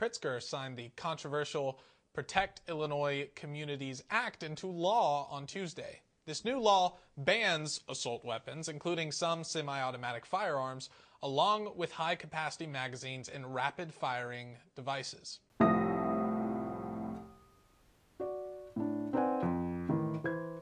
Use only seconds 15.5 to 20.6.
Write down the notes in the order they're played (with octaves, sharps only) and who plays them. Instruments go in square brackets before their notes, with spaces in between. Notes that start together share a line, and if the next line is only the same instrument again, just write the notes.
[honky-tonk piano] C2 A2 F3 E5 D#6 A#6
[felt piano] F#4 D5
A2 D4
C4 D#4 B4 D5 F#5 G#5
F2
A2 D#3 E3
E3 C5 G#6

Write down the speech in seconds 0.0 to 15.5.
Pritzker signed the controversial Protect Illinois Communities Act into law on Tuesday. This new law bans assault weapons, including some semi automatic firearms, along with high capacity magazines and rapid firing devices.